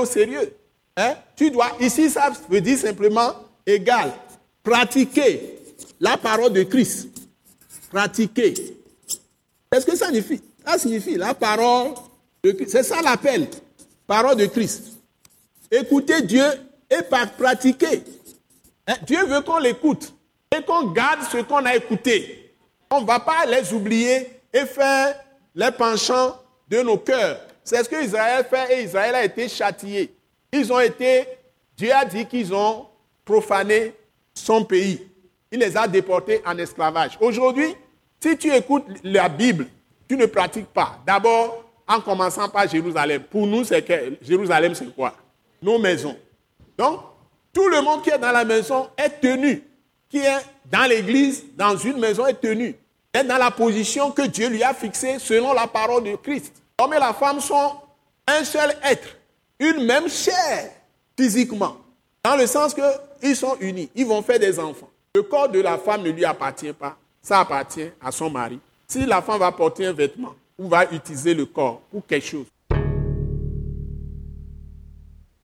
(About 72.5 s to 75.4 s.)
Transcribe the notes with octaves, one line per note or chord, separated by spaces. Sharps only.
D1 C#3